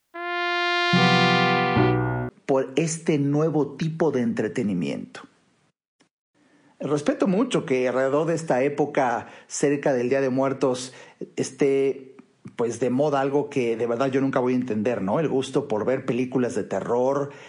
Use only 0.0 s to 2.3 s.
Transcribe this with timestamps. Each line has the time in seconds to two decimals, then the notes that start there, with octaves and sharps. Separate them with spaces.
0.16 F4
0.93 C3 F3 F#3 B3 G4
1.76 B1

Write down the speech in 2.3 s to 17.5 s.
por este nuevo tipo de entretenimiento. Respeto mucho que alrededor de esta época, cerca del Día de Muertos, esté pues de moda algo que de verdad yo nunca voy a entender, ¿no? El gusto por ver películas de terror